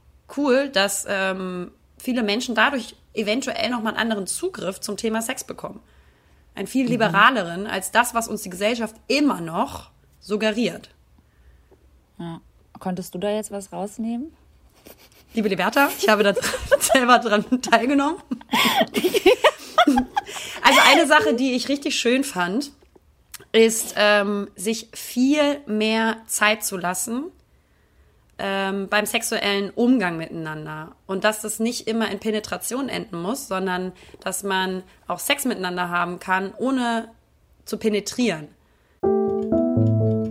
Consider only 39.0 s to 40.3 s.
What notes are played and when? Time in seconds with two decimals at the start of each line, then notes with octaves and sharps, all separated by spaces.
39.03 A3 G4
39.28 A3
39.52 B3 E4
39.76 A2
40.00 A3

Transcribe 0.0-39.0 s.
cool, dass ähm, viele Menschen dadurch eventuell nochmal einen anderen Zugriff zum Thema Sex bekommen. Einen viel mhm. liberaleren mhm. als das, was uns die Gesellschaft immer noch suggeriert. Ja. Konntest du da jetzt was rausnehmen? liebe Liberta, ich habe da selber dran teilgenommen. also eine Sache, die ich richtig schön fand, ist, ähm, sich viel mehr Zeit zu lassen ähm, beim sexuellen Umgang miteinander. Und dass das nicht immer in Penetration enden muss, sondern dass man auch Sex miteinander haben kann, ohne zu penetrieren.